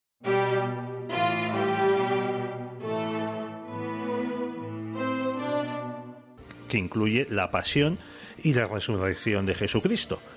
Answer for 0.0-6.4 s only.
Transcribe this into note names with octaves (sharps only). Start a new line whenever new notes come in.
B2 G3 G4
A2 E3 F4
G3 G4
B2
A2 E3 A3 A4
A2 E3 B3 B4
A2 E3
C4 C5
B2 D4 D5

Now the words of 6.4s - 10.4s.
que incluye la pasión y la resurrección de Jesucristo.